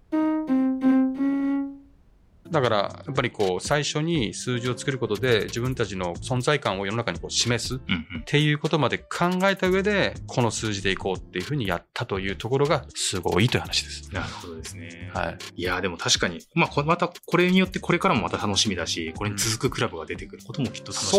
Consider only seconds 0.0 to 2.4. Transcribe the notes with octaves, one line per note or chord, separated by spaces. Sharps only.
D#4
C4
C4
C#4